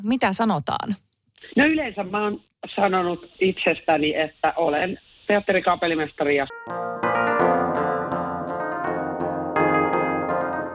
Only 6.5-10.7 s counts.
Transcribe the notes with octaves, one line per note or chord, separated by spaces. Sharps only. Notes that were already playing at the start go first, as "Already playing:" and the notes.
Already playing: A#4
A#2 F3
A#2 F3 B4
A#4
D4
F2 D3 F3 B3
F2 D3 F3
F2 D3 F3
F2 D3 F3
D#4
F4
F2 D#3 F#4
F2 D#3
F2 D#3 G#4
G#4
F2 D#3 G#4
F2 D3 F3 F4
D#4
D#4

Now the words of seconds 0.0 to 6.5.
mitä sanotaan? No yleensä mä oon sanonut itsestäni, että olen teatterikapellimestari ja